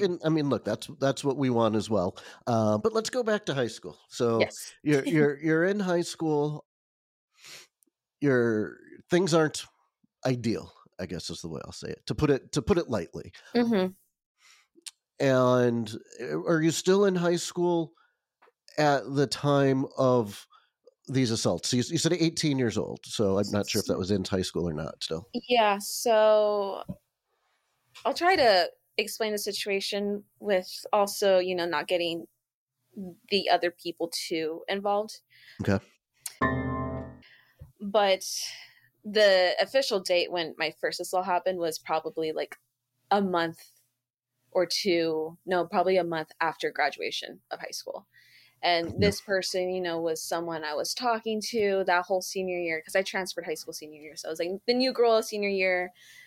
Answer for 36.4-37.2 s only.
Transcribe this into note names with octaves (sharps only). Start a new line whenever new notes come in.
E1 C3 C6 A6 A#6